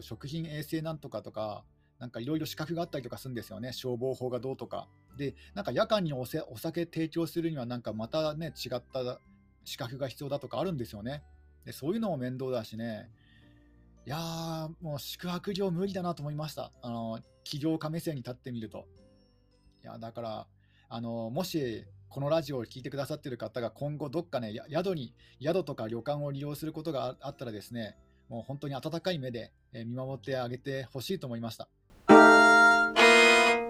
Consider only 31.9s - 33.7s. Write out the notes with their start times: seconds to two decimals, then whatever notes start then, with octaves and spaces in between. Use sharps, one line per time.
32.09 A3 D#4 G4 F5 A#5 F6
32.96 A#3 B3 E4 F4 D#6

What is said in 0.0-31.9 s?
食品衛生なんとかとか、なんかいろいろ資格があったりとかするんですよね。消防法がどうとか。で、なんか夜間にお酒提供するには、なんかまたね、違った資格が必要だとかあるんですよね。でそういうのも面倒だしね。いやー、もう宿泊業無理だなと思いました。あの、起業家目線に立ってみると。いや、だから、あの、もし、このラジオを聞いてくださっている方が今後どっかね、宿に、宿とか旅館を利用することがあったらですね、もう本当に温かい目で見守ってあげてほしいと思いました。